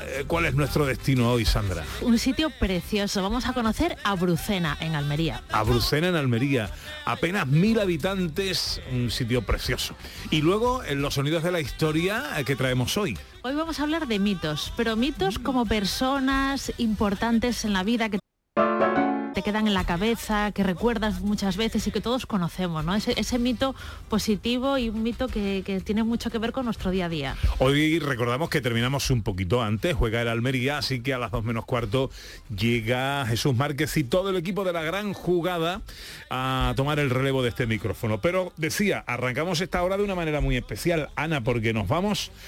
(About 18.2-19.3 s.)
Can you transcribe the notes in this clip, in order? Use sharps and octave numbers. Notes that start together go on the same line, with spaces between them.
A3 F4 D5 E5
F#4 C#5 E5
C#4 F#5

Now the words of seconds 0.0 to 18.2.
Eh, ¿Cuál es nuestro destino hoy, Sandra? Un sitio precioso. Vamos a conocer a Brucena, en Almería. A Brucena, en Almería. Apenas mil habitantes, un sitio precioso. Y luego, en los sonidos de la historia que traemos hoy. Hoy vamos a hablar de mitos, pero mitos como personas importantes en la vida que